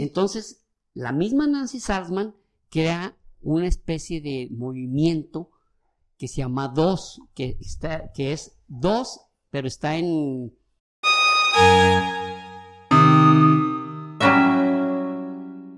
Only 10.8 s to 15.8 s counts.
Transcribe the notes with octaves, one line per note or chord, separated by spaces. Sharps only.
D#6
F#2 A#4 G#5
C3 D#3 D#6
F#3 G3 C#4 E4 F#4 E5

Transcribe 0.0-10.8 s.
Entonces, la misma Nancy Salzman crea una especie de movimiento que se llama DOS, que, está, que es DOS, pero está en,